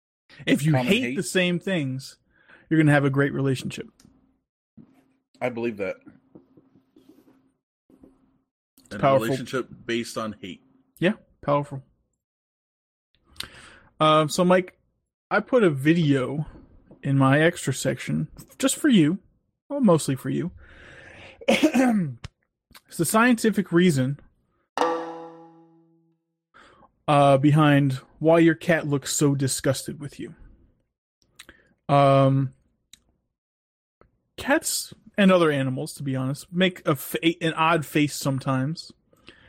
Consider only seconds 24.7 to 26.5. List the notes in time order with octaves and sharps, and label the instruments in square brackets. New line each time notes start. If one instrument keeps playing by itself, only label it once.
[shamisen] C#3 E3